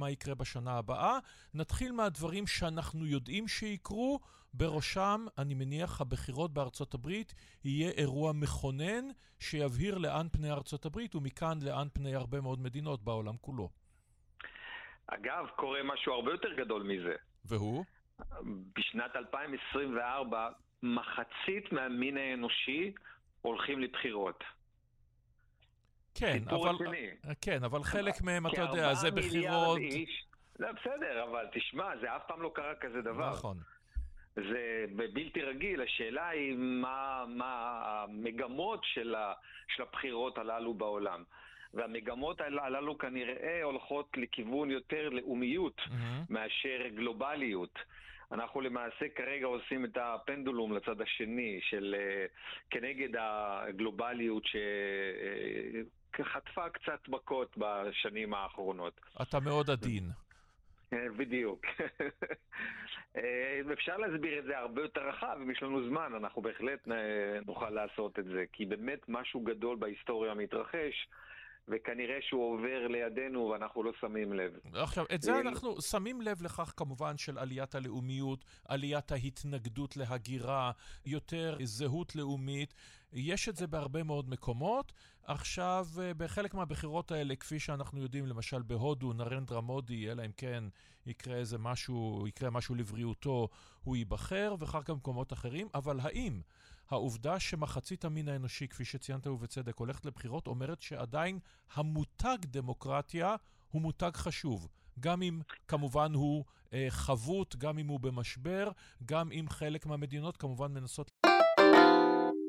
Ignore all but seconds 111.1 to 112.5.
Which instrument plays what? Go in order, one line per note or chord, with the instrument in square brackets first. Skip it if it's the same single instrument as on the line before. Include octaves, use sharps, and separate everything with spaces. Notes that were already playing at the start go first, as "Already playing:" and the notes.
[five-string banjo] F4 G4
E5
[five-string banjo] G3 C5 D5 [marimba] D#4 G4
[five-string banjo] F3 B3 F4 [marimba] A#6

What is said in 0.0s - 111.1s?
מה יקרה בשנה הבאה. נתחיל מהדברים שאנחנו יודעים שיקרו, בראשם, אני מניח, הבחירות בארצות הברית יהיה אירוע מכונן שיבהיר לאן פני ארצות הברית ומכאן לאן פני הרבה מאוד מדינות בעולם כולו. אגב, קורה משהו הרבה יותר גדול מזה. והוא? בשנת 2024, מחצית מהמין האנושי הולכים לבחירות. כן, אבל, כן, אבל חלק מהם, אתה יודע, זה בחירות... איש, לא, בסדר, אבל תשמע, זה אף פעם לא קרה כזה דבר. נכון. זה בלתי רגיל, השאלה היא מה, מה המגמות של, ה, של הבחירות הללו בעולם. והמגמות הללו כנראה הולכות לכיוון יותר לאומיות mm-hmm. מאשר גלובליות. אנחנו למעשה כרגע עושים את הפנדולום לצד השני של אה, כנגד הגלובליות שחטפה קצת מכות בשנים האחרונות. אתה מאוד עדין. אה, בדיוק. אה, אפשר להסביר את זה הרבה יותר רחב, אם יש לנו זמן, אנחנו בהחלט נוכל לעשות את זה, כי באמת משהו גדול בהיסטוריה מתרחש. וכנראה שהוא עובר לידינו ואנחנו לא שמים לב. עכשיו, את זה אנחנו שמים לב לכך כמובן של עליית הלאומיות, עליית ההתנגדות להגירה, יותר זהות לאומית. יש את זה בהרבה מאוד מקומות. עכשיו, אה, בחלק מהבחירות האלה, כפי שאנחנו יודעים, למשל בהודו, נרנדרה מודי, אלא אם כן יקרה איזה משהו, יקרה משהו לבריאותו, הוא ייבחר, וכך גם במקומות אחרים. אבל האם העובדה שמחצית המין האנושי, כפי שציינת ובצדק, הולכת לבחירות, אומרת שעדיין המותג דמוקרטיה הוא מותג חשוב. גם אם כמובן הוא אה, חבוט, גם אם הוא במשבר, גם אם חלק מהמדינות כמובן מנסות